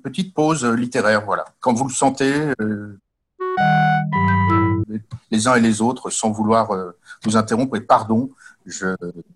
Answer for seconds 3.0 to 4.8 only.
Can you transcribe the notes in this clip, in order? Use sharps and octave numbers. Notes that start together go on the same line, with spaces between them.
F#4
D#3 G3 F#5
G2 F#3 B5
G6
A2 E4 E6